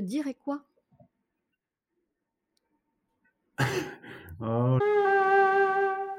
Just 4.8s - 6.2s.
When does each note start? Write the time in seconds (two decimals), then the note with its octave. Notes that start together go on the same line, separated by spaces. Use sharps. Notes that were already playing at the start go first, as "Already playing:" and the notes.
Already playing: G#4
5.05 G4